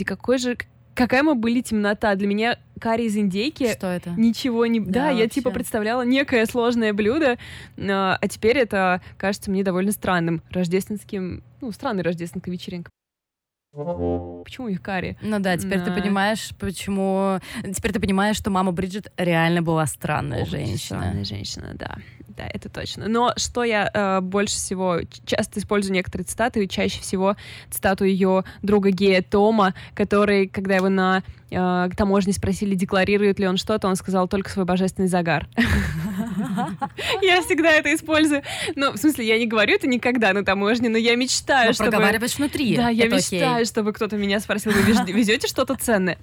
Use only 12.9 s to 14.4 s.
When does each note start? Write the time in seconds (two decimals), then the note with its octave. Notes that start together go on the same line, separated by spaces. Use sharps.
13.76 D3
13.85 F3
13.94 F2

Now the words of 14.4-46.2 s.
Почему их карри? Ну да, теперь ты Да. понимаешь, почему... Теперь ты понимаешь, что мама Бриджит реально была странная Ох, женщина. Странная женщина, да. Да, это точно. Но что я э, больше всего часто использую некоторые цитаты, и чаще всего цитату ее друга гея Тома, который, когда его на э, таможне спросили, декларирует ли он что-то, он сказал только свой божественный загар. Я всегда это использую. Ну, в смысле, я не говорю это никогда на таможне, но я мечтаю, чтобы... проговариваешь внутри. Да, я мечтаю, чтобы кто-то меня спросил, вы вез- везете что-то ценное?